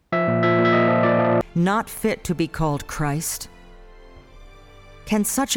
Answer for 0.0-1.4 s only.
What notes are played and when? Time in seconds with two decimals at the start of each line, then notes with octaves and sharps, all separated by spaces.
0.12 F3 E5
0.27 A#2
0.43 F3 E5
0.58 A#2
0.65 E5
0.73 A#2 D#5
0.88 F3
1.03 A#2 D5
1.19 F3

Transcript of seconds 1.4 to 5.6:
not fit to be called Christ? Can such